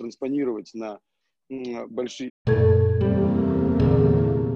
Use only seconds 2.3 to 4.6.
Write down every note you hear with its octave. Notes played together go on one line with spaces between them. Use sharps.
F#2 A#2 A3 A4 G#6
E2 C3 G3 A3 A#3 G4
A#2 D3 G#4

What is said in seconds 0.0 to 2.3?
транспонировать на большие